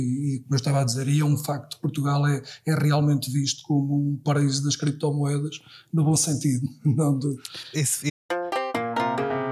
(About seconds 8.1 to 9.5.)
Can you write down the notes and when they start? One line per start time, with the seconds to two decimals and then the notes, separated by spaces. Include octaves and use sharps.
8.30 F3
8.52 C4 G4
8.74 A#2 A#3
8.96 C3 F4 A#4
9.18 C#3 A#3
9.30 C3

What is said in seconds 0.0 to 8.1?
e, como eu estava a dizer, e é um facto, Portugal é, é realmente visto como um paraíso das criptomoedas, no bom sentido. Não de... Esse,